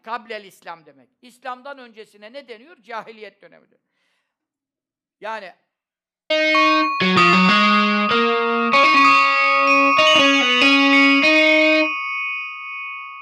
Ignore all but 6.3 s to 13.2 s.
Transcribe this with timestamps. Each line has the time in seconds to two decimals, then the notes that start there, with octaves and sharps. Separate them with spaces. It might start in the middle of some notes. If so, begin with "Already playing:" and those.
Already playing: D#4
6.55 C#6
7.01 F#3
7.17 F3 D#6
7.33 F#3
7.48 G#3
8.11 A#3
8.73 C#4 C#6
8.84 D#4
8.95 C#4 C#6
9.05 D#6
9.36 C#7
9.67 D#7
9.99 D#4 F7
10.07 F#7
10.14 D#4 F7
10.19 C#4
10.41 B3
10.61 C#4 D#7
10.93 C#7
11.24 D#4 D#7